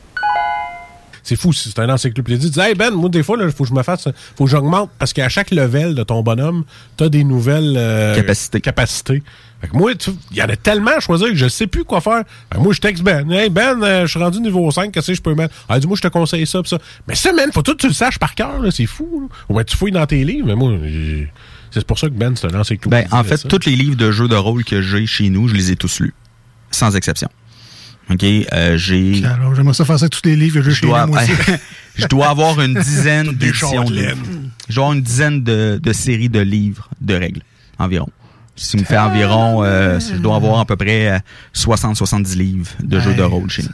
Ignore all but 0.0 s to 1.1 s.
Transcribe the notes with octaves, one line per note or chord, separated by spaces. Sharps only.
F#6
G#5
B5
F5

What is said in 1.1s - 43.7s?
C'est fou, si c'est un encyclopédie. Tu dis, hey Ben, moi, des fois, il faut que je me fasse, faut que j'augmente, parce qu'à chaque level de ton bonhomme, tu as des nouvelles euh, Capacités. capacités. Fait que moi, tu- il y en a tellement à choisir que je sais plus quoi faire. Fait que moi, je texte Ben. Hey Ben, euh, je suis rendu niveau 5, qu'est-ce que je peux mettre? Ah, dis-moi, je te conseille ça, pis ça. Mais ça, man, faut tout que tu le saches par cœur, là, c'est fou. Là. Ouais, tu fouilles dans tes livres, mais moi, j'ai- c'est pour ça que Ben, c'est un encyclopédie. Ben, en fait, tous les livres de jeux de rôle que j'ai chez nous, je les ai tous lus. Sans exception. OK? Euh, j'ai. Alors, j'aimerais ça faire ça avec tous les livres que j'ai Je chez dois, moi aussi. je dois avoir une dizaine d'éditions. de-. Je dois avoir une dizaine de, de séries de livres de règles, environ. Qui me fait environ, euh, je dois avoir à peu près euh, 60-70 livres de jeux de rôle chez nous.